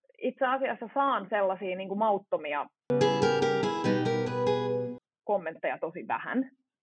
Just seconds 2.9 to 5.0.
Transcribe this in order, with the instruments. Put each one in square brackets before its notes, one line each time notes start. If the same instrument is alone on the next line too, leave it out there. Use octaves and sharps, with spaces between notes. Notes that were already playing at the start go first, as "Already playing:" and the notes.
Already playing: [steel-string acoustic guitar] C#3 G3 B3
E4 G#4
G4 A#4
G4 A#4
E4 G#4
B2 G3 B3 D#4 G4
G4 A#4
G#4 B4
G#4 B4